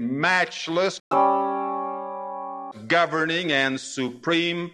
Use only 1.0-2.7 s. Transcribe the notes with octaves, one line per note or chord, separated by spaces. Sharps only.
G3 C#4 E6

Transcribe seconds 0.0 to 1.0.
matchless,